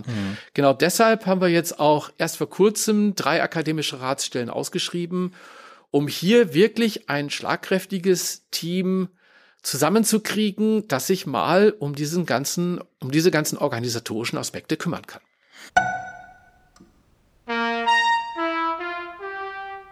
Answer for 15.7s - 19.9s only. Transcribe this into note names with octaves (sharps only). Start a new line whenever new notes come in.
F#5
A#3
A#5
E4
F4
G4